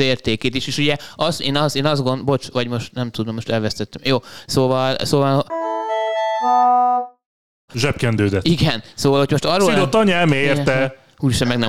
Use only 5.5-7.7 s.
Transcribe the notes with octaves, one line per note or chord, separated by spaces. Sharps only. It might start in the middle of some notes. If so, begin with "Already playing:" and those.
Already playing: E4
A4
E5
A5
B3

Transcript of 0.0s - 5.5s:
értékét is, és ugye az, én, az, én azt gond, bocs, vagy most nem tudom, most elvesztettem. Jó, szóval, szóval